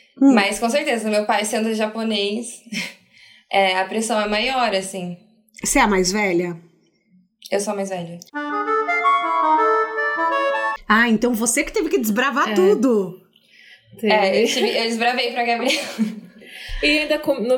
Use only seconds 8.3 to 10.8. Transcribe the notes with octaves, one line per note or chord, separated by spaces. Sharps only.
D4
G#4
A4
F5
C#6
E4
D#4
A4
D5
E4
C#5
A5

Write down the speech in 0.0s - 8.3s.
Hum. Mas com certeza, meu pai sendo japonês. é, a pressão é maior, assim. Você é a mais velha? Eu sou a mais velha.